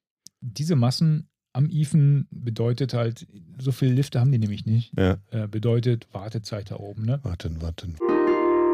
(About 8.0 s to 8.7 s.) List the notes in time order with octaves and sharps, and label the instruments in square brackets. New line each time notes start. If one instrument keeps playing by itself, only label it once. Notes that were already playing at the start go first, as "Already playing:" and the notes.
Already playing: [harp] F4 G4 A#4
D#4
F4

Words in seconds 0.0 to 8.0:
diese Massen am IFEN bedeutet halt, so viele Lifte haben die nämlich nicht. Ja. Äh, bedeutet Wartezeit da oben. Ne? Warten, warten, warten.